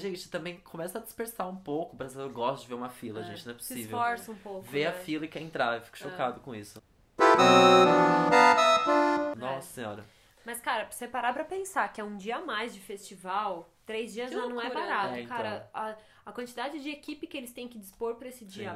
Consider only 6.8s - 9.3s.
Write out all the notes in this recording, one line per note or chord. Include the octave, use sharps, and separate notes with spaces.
E4 F4 G4 A4 B4
B2 F#3 C4 F#4 D#6 E6
E3 F3 B3 D4
B3 B4 F5 A5 A#5
E5 D#6 E6
D4 F4